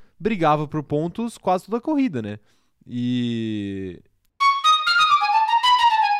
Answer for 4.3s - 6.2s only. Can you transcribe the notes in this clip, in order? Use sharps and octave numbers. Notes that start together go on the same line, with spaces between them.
C#6
D#6
F6
D#6
D6
G#5
A5
A#5
B5
A#5
A5
G#5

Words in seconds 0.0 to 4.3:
brigava por pontos quase toda a corrida, né? E.